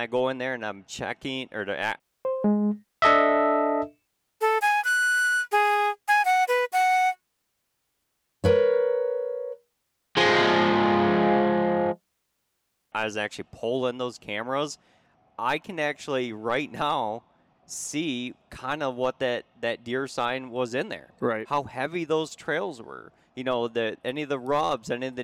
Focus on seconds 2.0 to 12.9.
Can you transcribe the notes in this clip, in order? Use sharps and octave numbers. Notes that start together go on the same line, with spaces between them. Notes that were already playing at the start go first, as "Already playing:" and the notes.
C5
G#3
D4 A4 D#5 E5
A4
G#5
F#6
G#4
G#5
F#5
B4
F#5
A#4 B4 C#5
F3 G#3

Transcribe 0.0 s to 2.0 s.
I go in there and I'm checking, or to,